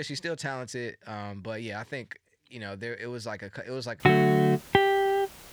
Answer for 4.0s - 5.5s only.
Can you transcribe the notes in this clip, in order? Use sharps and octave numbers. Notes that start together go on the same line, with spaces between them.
D3 F#3 A3 F#4
G4